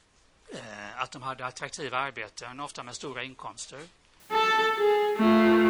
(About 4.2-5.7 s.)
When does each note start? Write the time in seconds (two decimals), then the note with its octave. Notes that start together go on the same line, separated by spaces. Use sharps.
4.32 A4 A5
4.78 G#4
5.17 A3 F4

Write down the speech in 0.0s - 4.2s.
Eh, att de hade attraktiva arbeten, ofta med stora inkomster.